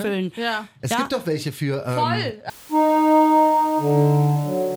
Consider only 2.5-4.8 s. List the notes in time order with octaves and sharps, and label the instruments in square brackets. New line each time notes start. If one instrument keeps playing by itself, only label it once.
[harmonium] D#4
D3
F#3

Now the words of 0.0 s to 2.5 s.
füllen. Ja. Es Ja. gibt doch welche für ähm, Voll.